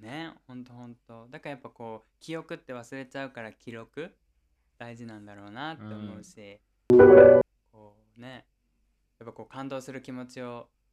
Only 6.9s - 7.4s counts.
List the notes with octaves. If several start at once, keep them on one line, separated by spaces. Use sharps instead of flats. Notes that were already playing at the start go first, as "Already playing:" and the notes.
Already playing: B2
G4 B4
C#5
B4 D5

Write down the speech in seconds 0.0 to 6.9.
ね。ほんとほんと。だからやっぱこう記憶って忘れちゃうから記録大事なんだろうなって思うし、